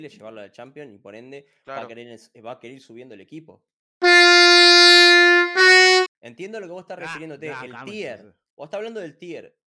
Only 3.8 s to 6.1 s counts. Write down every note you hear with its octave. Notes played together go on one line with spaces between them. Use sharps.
F4
F#4